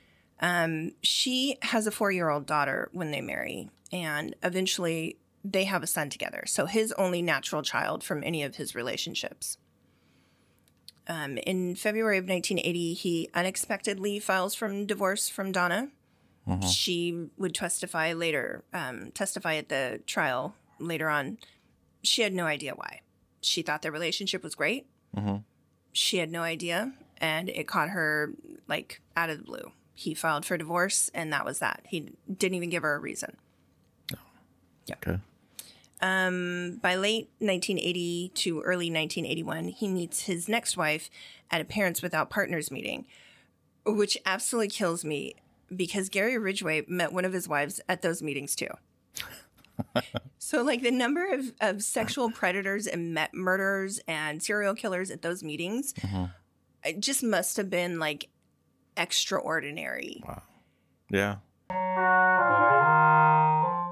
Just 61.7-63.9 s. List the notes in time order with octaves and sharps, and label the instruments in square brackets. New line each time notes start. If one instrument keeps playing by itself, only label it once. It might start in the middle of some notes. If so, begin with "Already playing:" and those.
Already playing: [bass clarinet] F#3
[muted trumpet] F#4
[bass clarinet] A#2 [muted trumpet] F4
[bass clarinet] G#2
A#2
C#3
D#3
F3